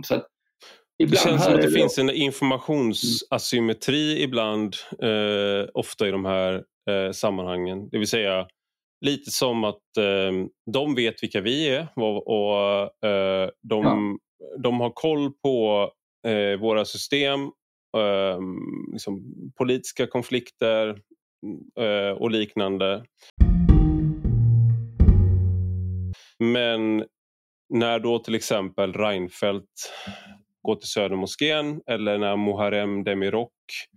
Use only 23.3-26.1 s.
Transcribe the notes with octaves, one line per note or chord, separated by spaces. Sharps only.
F3
D#3
A#2
F2
F#2